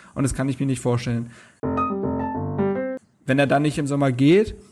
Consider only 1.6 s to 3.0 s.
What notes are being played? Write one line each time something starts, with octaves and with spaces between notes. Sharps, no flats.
F1
D#6
G3
F1
A5
G1
G3
C4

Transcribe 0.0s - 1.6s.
und das kann ich mir nicht vorstellen.